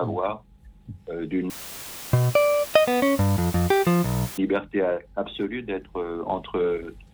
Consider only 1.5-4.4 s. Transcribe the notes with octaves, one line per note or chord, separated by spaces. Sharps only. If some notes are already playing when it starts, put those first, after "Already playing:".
B2
D5
D#5
B3
C#4
G2
F2
F2
G4
F3
B1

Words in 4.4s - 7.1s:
liberté a- absolue d'être euh, entre